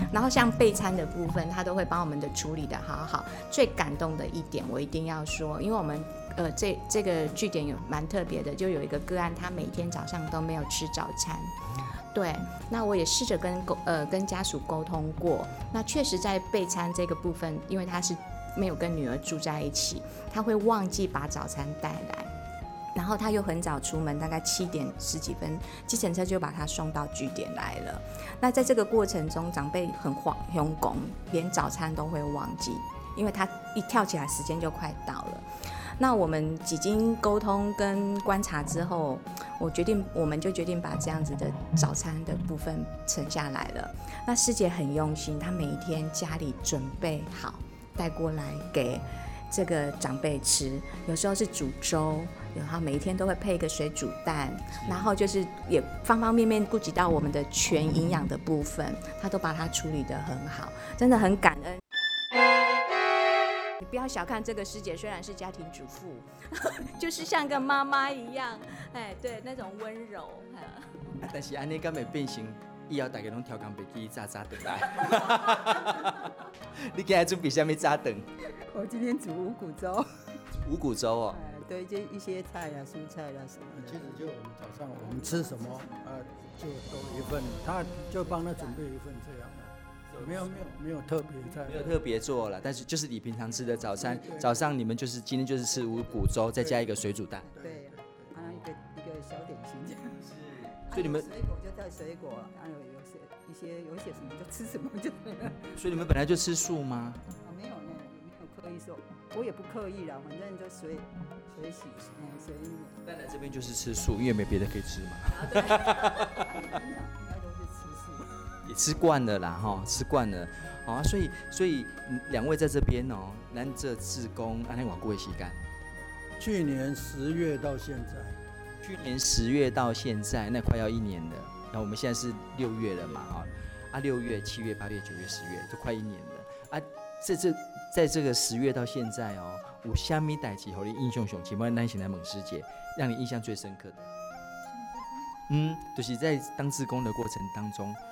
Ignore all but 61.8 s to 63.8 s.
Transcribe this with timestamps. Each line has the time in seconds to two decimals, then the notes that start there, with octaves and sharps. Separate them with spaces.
61.94 A6
62.34 B3 C5 F5 G#5 C7
62.89 F#4 G#4 E5 G5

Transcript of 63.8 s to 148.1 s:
你不要小看这个师姐，虽然是家庭主妇，就是像个妈妈一样，哎，对，那种温柔。但是安尼敢会变成以后大家拢调工飞机炸炸等来？你今日准备什么炸等？我今天煮五谷粥。五谷粥哦。对，就一些菜啊、蔬菜啊什么的。其实就我们早上我们吃什么啊，就多一份，他就帮他准备一份这样的，没有没有没有特别菜，没有特别做了，但是就是你平常吃的早餐，早上你们就是今天就是吃五谷粥，再加一个水煮蛋。对，还有一个一个小点心这样。是，所以你们水果就带水果，还有有些一些有些什么就吃什么就。所以你们本来就吃素吗？没有没有没有刻意说，我也不刻意啦，反正就随。随喜，嗯，随意。但来这边就是吃素，因为没别的可以吃嘛。啊、对， 应该都是吃素。也吃惯了啦，哈，吃惯了。好啊，所以所以两位在这边哦、喔，咱这志工安尼往过会洗干。去年十月到现在，去年十月到现在，那快要一年了。然后我们现在是六月了嘛，哈，啊，六月、七月、八月、九月、十月，都快一年了。啊，这这在这个十月到现在哦、喔。有虾米代志，和你印象上，请问咱先来猛师姐，让你印象最深刻的？嗯，就是在当志工的过程当中，